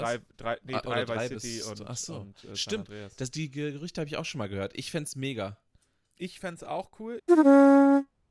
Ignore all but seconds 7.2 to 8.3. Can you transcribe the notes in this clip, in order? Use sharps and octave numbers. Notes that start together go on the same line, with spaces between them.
F4
D#4
C#4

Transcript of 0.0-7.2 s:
Drei, drei, nee, Ah, drei oder bei drei City bis- und, ach so. und äh, Stimmt. Das, die Gerüchte habe ich auch schon mal gehört. Ich fänd's mega. Ich fände es auch cool.